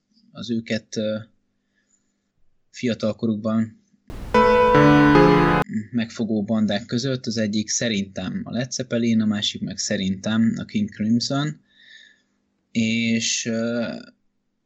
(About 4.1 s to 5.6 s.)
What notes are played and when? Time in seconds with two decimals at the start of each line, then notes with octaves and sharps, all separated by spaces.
4.34 A3 B4
4.74 D3
5.15 F3 G#4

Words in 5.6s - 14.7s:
megfogó bandák között. Az egyik szerintem a Led Zeppelin, a másik meg szerintem a King Crimson. És,